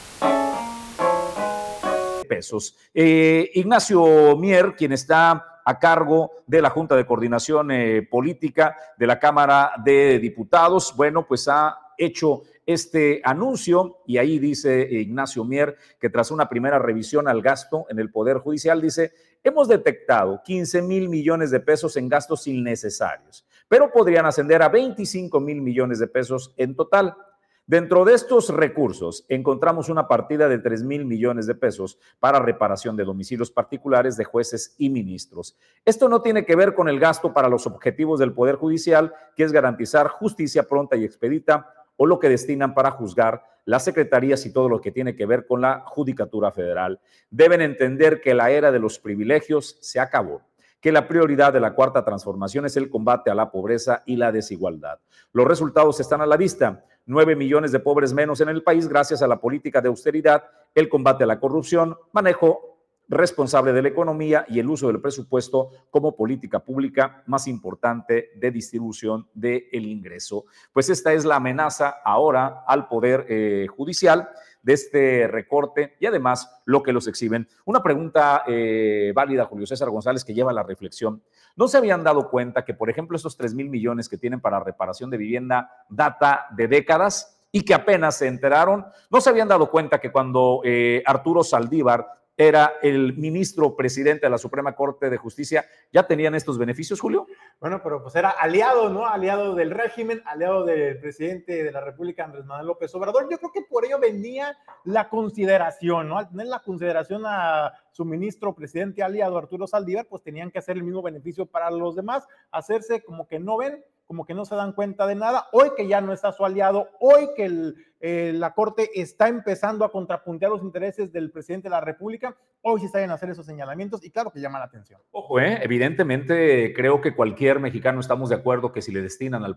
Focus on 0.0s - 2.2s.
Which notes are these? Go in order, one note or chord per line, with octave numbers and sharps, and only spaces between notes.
C#4 G#4 A4 D5 E5
A#3
F3 E4 C#5
G#3 B4
F#4 C#5 D#5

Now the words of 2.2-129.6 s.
pesos. Eh, Ignacio Mier, quien está a cargo de la Junta de Coordinación eh, Política de la Cámara de Diputados, bueno, pues ha hecho este anuncio y ahí dice Ignacio Mier que tras una primera revisión al gasto en el Poder Judicial, dice, hemos detectado 15 mil millones de pesos en gastos innecesarios, pero podrían ascender a 25 mil millones de pesos en total. Dentro de estos recursos encontramos una partida de 3 mil millones de pesos para reparación de domicilios particulares de jueces y ministros. Esto no tiene que ver con el gasto para los objetivos del Poder Judicial, que es garantizar justicia pronta y expedita o lo que destinan para juzgar las secretarías y todo lo que tiene que ver con la Judicatura Federal. Deben entender que la era de los privilegios se acabó que la prioridad de la cuarta transformación es el combate a la pobreza y la desigualdad. Los resultados están a la vista. Nueve millones de pobres menos en el país gracias a la política de austeridad, el combate a la corrupción, manejo responsable de la economía y el uso del presupuesto como política pública más importante de distribución del ingreso. Pues esta es la amenaza ahora al Poder eh, Judicial de este recorte y además lo que los exhiben. Una pregunta eh, válida, Julio César González, que lleva a la reflexión. ¿No se habían dado cuenta que, por ejemplo, estos 3 mil millones que tienen para reparación de vivienda data de décadas? y que apenas se enteraron, no se habían dado cuenta que cuando eh, Arturo Saldívar era el ministro presidente de la Suprema Corte de Justicia, ¿ya tenían estos beneficios, Julio? Bueno, pero pues era aliado, ¿no? Aliado del régimen, aliado del presidente de la República, Andrés Manuel López Obrador. Yo creo que por ello venía la consideración, ¿no? Al tener la consideración a su ministro presidente aliado, Arturo Saldívar, pues tenían que hacer el mismo beneficio para los demás, hacerse como que no ven como que no se dan cuenta de nada. Hoy que ya no está su aliado, hoy que el, eh, la Corte está empezando a contrapuntear los intereses del presidente de la República, hoy sí saben hacer esos señalamientos y claro que llama la atención. Ojo, eh, evidentemente creo que cualquier mexicano estamos de acuerdo que si le destinan al